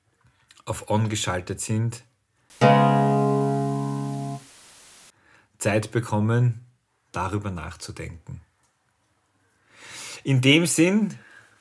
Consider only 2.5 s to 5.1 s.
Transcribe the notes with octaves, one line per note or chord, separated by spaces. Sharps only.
C#3 G#3 B3